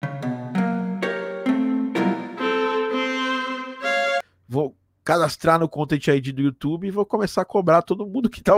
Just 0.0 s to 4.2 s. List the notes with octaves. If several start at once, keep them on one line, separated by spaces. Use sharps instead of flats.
C#3
B2
F#3 A#3
G4 A#4 C#5
A3 C4
B2 F#3 G3 E4 F4 A#4
C4 A4
C4 C5
C#5 F5